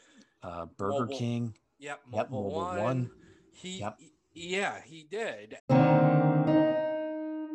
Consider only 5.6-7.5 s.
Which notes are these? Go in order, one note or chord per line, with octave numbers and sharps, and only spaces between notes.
D3 D#3 A#3 C4
D#4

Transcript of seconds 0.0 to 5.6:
uh, Burger Mobil, King. Yep. Mobil, yep, Mobil One. One. He, yep. yeah, he did.